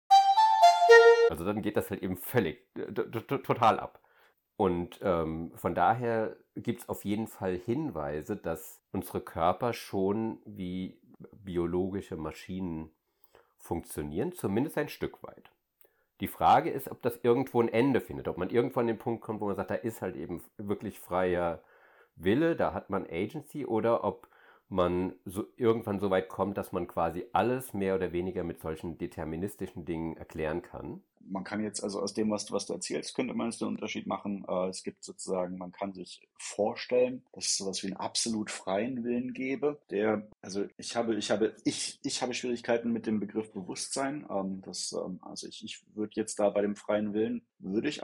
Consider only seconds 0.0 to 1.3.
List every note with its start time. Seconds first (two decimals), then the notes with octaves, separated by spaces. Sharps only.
0.11 G5
0.37 A5
0.62 F5
0.89 A#4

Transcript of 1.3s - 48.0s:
Also dann geht das halt eben völlig, total ab. Und ähm, von daher gibt es auf jeden Fall Hinweise, dass unsere Körper schon wie biologische Maschinen funktionieren, zumindest ein Stück weit. Die Frage ist, ob das irgendwo ein Ende findet, ob man irgendwo an den Punkt kommt, wo man sagt, da ist halt eben wirklich freier Wille, da hat man Agency, oder ob man so irgendwann so weit kommt, dass man quasi alles mehr oder weniger mit solchen deterministischen Dingen erklären kann. Man kann jetzt also aus dem, was du, was du erzählst, könnte man jetzt den Unterschied machen. Äh, es gibt sozusagen, man kann sich vorstellen, dass es sowas wie einen absolut freien Willen gäbe, der, also ich habe, ich habe, ich, ich habe Schwierigkeiten mit dem Begriff Bewusstsein. Ähm, das, ähm, also ich, ich würde jetzt da bei dem freien Willen, würde ich